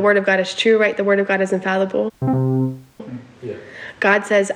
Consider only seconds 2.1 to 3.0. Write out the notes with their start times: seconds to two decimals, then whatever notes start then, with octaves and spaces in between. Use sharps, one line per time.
2.22 C3
2.27 C4
2.33 C3